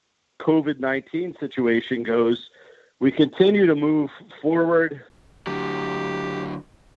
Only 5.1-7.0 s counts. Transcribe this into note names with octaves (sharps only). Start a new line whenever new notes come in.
D3 F#3 G4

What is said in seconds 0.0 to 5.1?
COVID 19 situation goes, we continue to move forward.